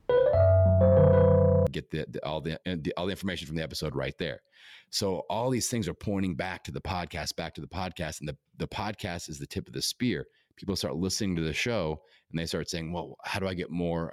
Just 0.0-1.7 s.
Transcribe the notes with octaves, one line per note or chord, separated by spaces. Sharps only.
B4
C5
D5
F#2 E5
F#2
F#3
F#3 C5
D3 B4
F#3 B4